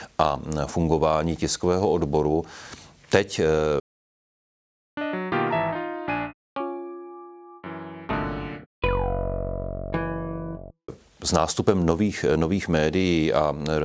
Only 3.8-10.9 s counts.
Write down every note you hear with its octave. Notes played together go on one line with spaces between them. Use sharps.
D4 D#5
F#3
B2 D#3 A#3 F4 G4
G#1 E3 E5 A5 A#5
D#4 F4
A#1 D4 G#5 D#7
C#4 F4 G#5 D6
F#2 E3
G1 C2 F#2 A#2 D3 A3 D#5 F#6
F#1 B4
E3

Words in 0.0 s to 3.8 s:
a fungování tiskového odboru. Teď eh,